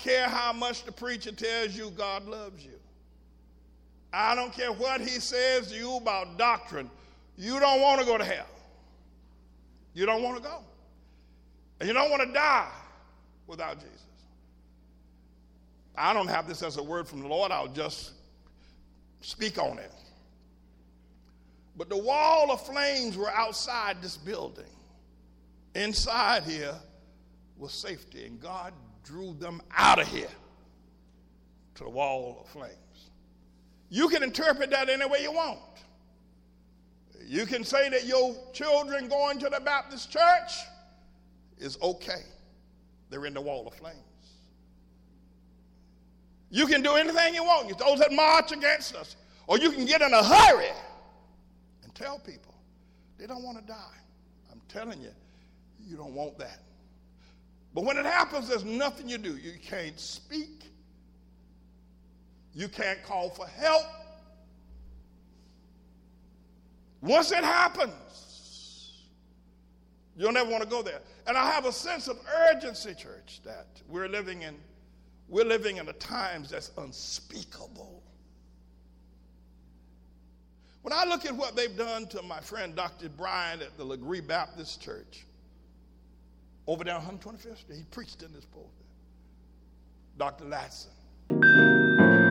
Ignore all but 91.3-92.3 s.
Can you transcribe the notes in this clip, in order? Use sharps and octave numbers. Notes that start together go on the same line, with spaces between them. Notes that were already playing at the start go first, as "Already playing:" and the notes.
Already playing: C3 D#3 F#3 A#3
G6
C3 D#3 F#3 A#3
A2 F3 A#3 C#4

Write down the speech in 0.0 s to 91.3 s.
care how much the preacher tells you God loves you. I don't care what he says to you about doctrine. You don't want to go to hell. You don't want to go. And you don't want to die without Jesus. I don't have this as a word from the Lord, I'll just speak on it. But the wall of flames were outside this building. Inside here was safety, and God drew them out of here to the wall of flames. You can interpret that any way you want. You can say that your children going to the Baptist church is okay. They're in the wall of flames. You can do anything you want. Those that march against us. Or you can get in a hurry and tell people they don't want to die. I'm telling you, you don't want that. But when it happens, there's nothing you do. You can't speak. You can't call for help. Once it happens, you'll never want to go there. And I have a sense of urgency, church, that we're living in we're living in a times that's unspeakable. When I look at what they've done to my friend Dr. Brian at the Legree Baptist Church, over there on 125th Street, he preached in this pulpit. Dr. Latson.